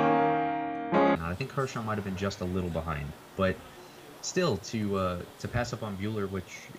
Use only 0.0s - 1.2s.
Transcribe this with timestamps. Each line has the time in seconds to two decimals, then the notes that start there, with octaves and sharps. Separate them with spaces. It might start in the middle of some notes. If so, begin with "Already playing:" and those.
Already playing: D#3 A#3 C#4
0.92 F3 G#3 C#4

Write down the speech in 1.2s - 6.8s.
not. I think Kershaw might have been just a little behind, but still to uh, to pass up on Buehler, which